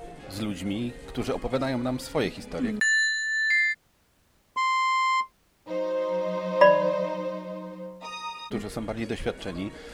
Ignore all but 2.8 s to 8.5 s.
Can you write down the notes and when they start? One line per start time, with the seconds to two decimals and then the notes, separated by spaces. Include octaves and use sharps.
2.81 A6
3.50 C7
4.57 C6
5.67 F#3 D#4 C5
6.61 D5 B5
8.03 A#5 D#6